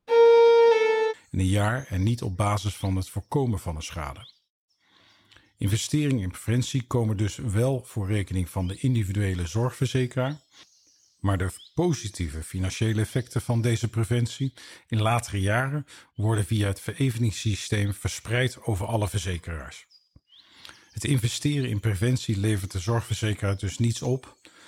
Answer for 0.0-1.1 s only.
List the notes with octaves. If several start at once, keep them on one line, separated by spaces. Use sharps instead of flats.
A#4
A4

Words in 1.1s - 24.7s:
in een jaar en niet op basis van het voorkomen van een schade. Investeringen in preventie komen dus wel voor rekening van de individuele zorgverzekeraar, maar de positieve financiële effecten van deze preventie in latere jaren worden via het vereveningssysteem verspreid over alle verzekeraars. Het investeren in preventie levert de zorgverzekeraar dus niets op